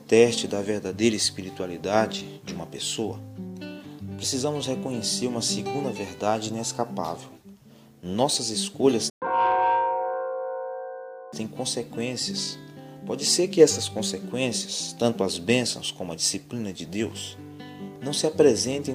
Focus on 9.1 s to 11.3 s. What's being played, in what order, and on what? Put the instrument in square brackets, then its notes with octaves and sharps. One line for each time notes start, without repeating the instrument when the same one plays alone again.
[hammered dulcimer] F#4 A#4 C5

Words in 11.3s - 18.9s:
têm consequências. Pode ser que essas consequências, tanto as bênçãos como a disciplina de Deus, não se apresentem